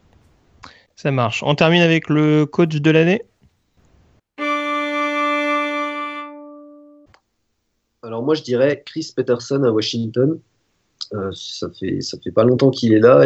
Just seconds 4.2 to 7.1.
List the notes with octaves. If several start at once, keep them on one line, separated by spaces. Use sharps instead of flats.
D4 D6